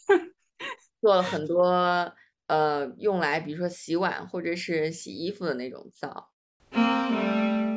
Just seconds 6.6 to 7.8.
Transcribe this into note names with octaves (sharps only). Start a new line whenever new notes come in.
A#3 C4
G3 A3